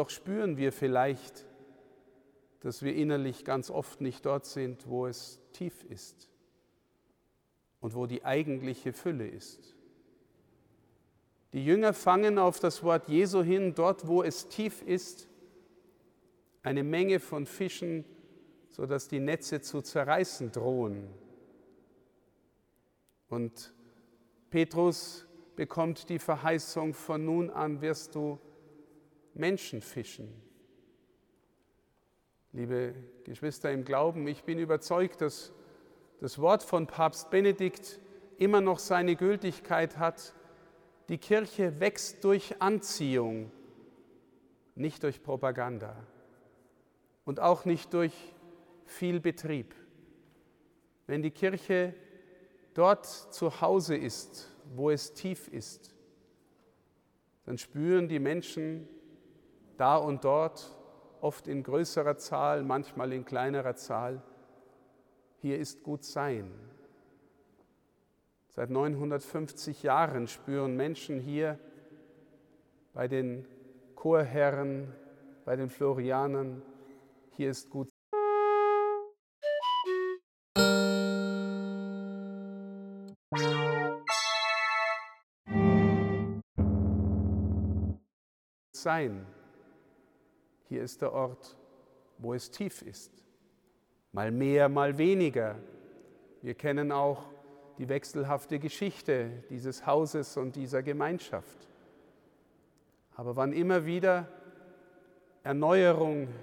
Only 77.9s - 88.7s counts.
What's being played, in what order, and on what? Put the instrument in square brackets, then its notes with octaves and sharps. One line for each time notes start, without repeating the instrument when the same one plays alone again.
[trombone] G#4
[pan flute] D5
B5
F#4
[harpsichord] G3 A#4
[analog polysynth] D3 A#4
E5 A5 C#6 E6 B6 C7
[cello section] D#2 G#2 F3 A3 G4
[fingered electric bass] E2 G2 G#3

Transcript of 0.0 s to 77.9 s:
doch spüren wir vielleicht, dass wir innerlich ganz oft nicht dort sind, wo es tief ist und wo die eigentliche Fülle ist. Die Jünger fangen auf das Wort Jesu hin, dort wo es tief ist, eine Menge von Fischen, sodass die Netze zu zerreißen drohen. Und Petrus bekommt die Verheißung, von nun an wirst du Menschen fischen. Liebe Geschwister im Glauben, ich bin überzeugt, dass das Wort von Papst Benedikt immer noch seine Gültigkeit hat die Kirche wächst durch Anziehung, nicht durch Propaganda und auch nicht durch viel Betrieb. Wenn die Kirche dort zu Hause ist, wo es tief ist, dann spüren die Menschen da und dort, oft in größerer Zahl, manchmal in kleinerer Zahl, hier ist gut sein, Seit 950 Jahren spüren Menschen hier bei den Chorherren, bei den Florianern, hier ist gut